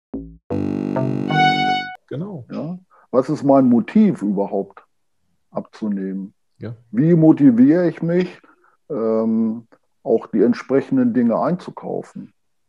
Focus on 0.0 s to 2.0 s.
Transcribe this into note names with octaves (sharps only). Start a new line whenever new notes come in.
A1
G1 G2
C3
D#3 F#5